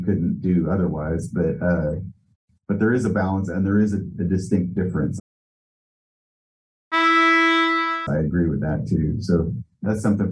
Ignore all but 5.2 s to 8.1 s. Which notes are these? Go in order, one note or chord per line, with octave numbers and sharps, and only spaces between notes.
E4